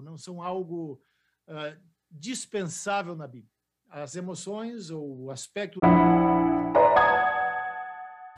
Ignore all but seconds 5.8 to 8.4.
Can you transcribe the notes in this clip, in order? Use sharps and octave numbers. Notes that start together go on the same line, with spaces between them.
A#1 F3 E4 F#5 B5
B4 D5 E5 G#5 A#5 C6
F#5 A5 D#6 G#6